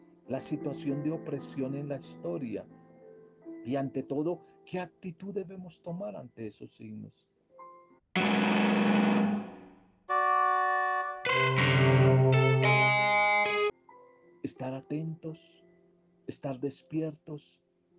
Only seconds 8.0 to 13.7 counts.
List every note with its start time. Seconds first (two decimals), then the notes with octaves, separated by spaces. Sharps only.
8.17 G#2 F#3
10.09 F#4 D5
11.26 C3 B4 C5
11.58 F#2 D3
12.34 A4
12.64 D#5 G#5
13.46 G#4